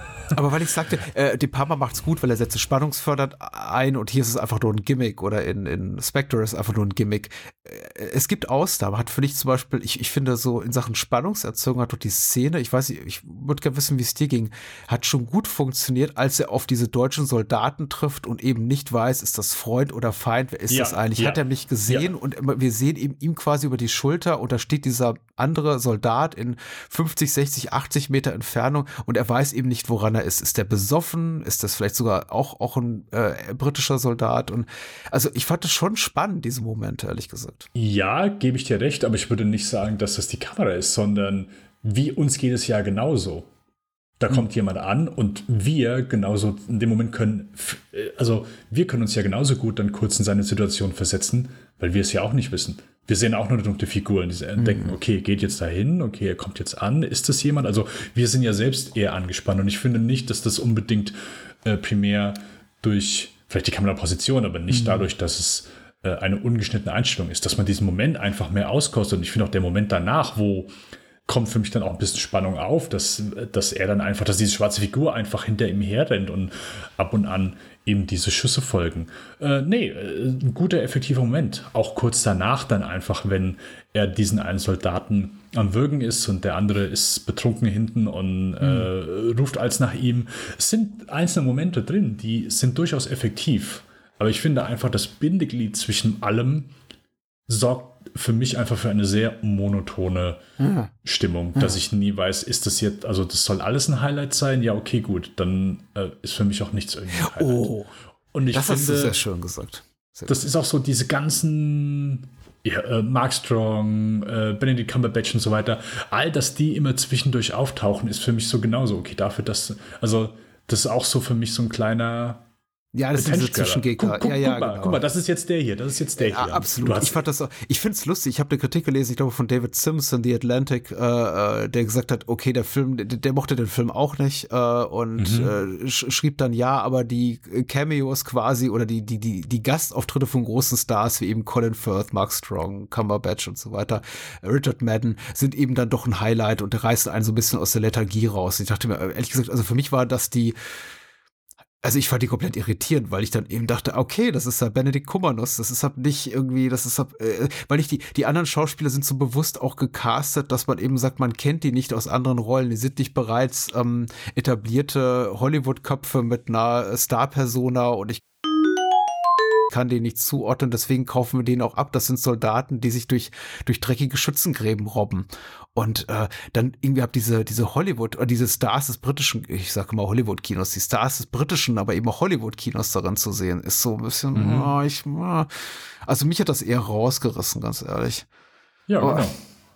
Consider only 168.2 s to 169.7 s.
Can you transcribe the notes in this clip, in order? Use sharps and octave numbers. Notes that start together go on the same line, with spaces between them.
D#4
F#4
F#5
G#5
F5
C6
A4
B5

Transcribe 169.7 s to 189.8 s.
kann denen nicht zuordnen, deswegen kaufen wir denen auch ab, das sind Soldaten, die sich durch, durch dreckige Schützengräben robben. Und äh, dann irgendwie hab diese, diese Hollywood, oder diese Stars des britischen, ich sage mal Hollywood-Kinos, die Stars des britischen, aber eben auch Hollywood-Kinos darin zu sehen, ist so ein bisschen, oh, ich, ah. also mich hat das eher rausgerissen, ganz ehrlich. ja, Oh. genau.